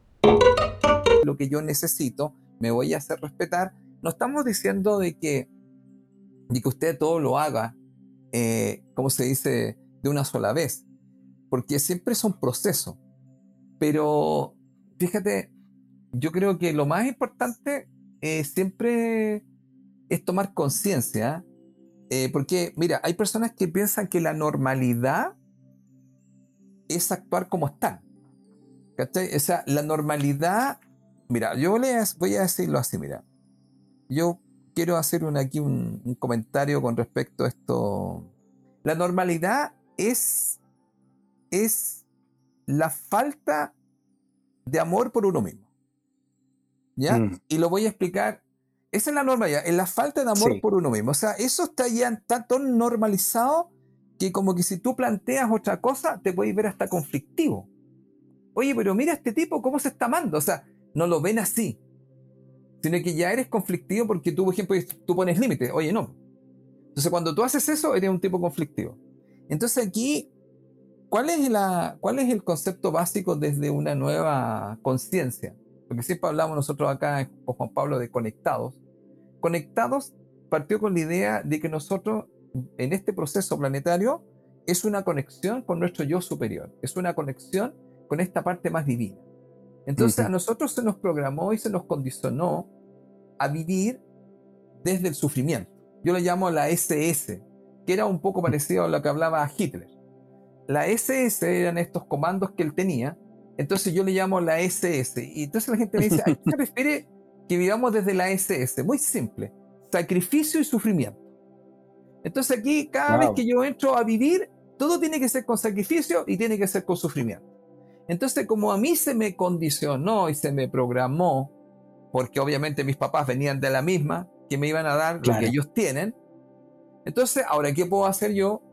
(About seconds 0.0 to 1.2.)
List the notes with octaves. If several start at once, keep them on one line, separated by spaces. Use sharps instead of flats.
C#2
B4
D#5
D4
A#4